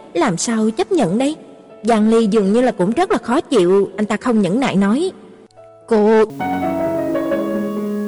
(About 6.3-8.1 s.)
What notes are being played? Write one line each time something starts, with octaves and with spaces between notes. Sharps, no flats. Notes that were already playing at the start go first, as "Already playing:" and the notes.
Already playing: C#3
F#2 F#5
F#5
E3 E5
E5
C#3
D#5
E3
C#5
G#3 C#5
G#3
G#3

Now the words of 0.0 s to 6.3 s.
làm sao chấp nhận đây? Giang Ly dường như là cũng rất là khó chịu, anh ta không nhẫn nại nói: "Cô